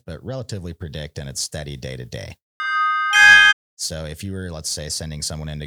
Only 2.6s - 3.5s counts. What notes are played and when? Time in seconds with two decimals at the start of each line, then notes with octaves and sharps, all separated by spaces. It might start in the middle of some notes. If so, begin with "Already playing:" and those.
Already playing: D#6 G6 C7
3.13 G#5 G6 C7 D#7 G7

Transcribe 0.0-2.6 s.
but relatively predict, and it's steady day to day.